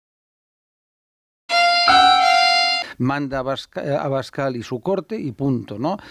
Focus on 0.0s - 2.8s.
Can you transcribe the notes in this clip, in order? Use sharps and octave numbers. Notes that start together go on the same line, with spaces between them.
F5
F#5 G5 E6
F5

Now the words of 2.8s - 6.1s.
manda a, Bascal y su corte y punto, ¿no?